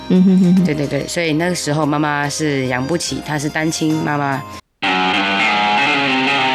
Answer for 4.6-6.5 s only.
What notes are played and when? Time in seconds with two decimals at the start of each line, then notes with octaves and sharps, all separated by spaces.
4.83 G2
4.87 F#2
5.13 G#2
5.17 G2
5.39 A2
5.47 G#2
5.78 C#3
5.86 D3
5.94 C#3
6.07 C3
6.27 C#3
6.38 C3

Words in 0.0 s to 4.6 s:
嗯哼哼。对对对，所以那个时候妈妈是养不起，她是单亲妈妈，